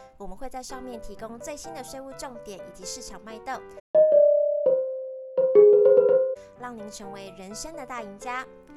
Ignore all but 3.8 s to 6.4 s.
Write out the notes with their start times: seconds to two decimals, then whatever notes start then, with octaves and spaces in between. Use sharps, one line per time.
3.95 D#5
4.12 D5
4.66 C5
5.37 C5
5.55 G#4
5.73 B4
5.85 C5
5.97 B4
6.09 C5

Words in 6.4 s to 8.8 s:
让您成为人生的大赢家。